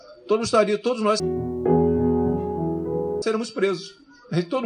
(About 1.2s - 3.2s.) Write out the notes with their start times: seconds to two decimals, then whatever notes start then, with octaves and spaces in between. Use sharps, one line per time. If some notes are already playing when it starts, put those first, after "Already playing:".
Already playing: E2 F#4
1.37 B2
1.66 E2 G#4
1.96 B2
2.25 F#2
2.55 E3
2.85 F#2 B4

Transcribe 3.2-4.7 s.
seríamos presos. Todo